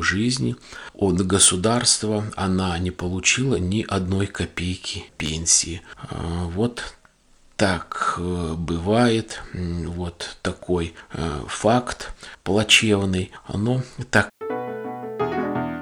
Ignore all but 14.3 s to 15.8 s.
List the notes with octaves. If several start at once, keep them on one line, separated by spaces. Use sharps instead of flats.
A4
B2 B4
A3
B2
A3
E2 G#4
F#4
B2 G#3
D4
E2